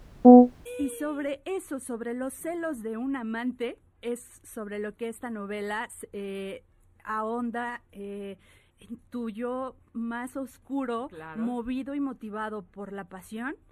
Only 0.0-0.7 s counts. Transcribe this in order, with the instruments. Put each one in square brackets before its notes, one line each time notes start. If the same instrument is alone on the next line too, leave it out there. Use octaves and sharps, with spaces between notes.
[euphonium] B3